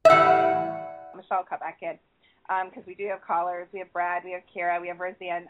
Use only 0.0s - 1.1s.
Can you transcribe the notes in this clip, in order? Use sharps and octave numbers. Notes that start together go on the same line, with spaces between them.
E5
A2 E3 G3 F#5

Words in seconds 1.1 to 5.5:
Michelle, come back in because we do have callers. We have Brad, we have Kara, we have Roseanne.